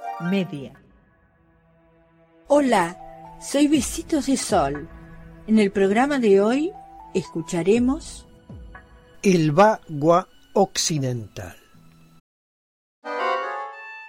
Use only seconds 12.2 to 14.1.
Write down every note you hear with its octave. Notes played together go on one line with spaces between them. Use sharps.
B3 D4 D#5 G5
F#4 G4 C5 F5 F#5 B5
G#4 A4 C#5
A5